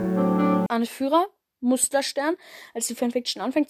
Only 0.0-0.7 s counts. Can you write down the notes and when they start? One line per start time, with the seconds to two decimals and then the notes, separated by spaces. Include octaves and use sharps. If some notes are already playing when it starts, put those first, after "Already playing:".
Already playing: A2 F#3
0.15 C4 D4
0.36 C4 D4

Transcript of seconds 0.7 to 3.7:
Anführer, Musterstern, als die Fanfiction anfängt.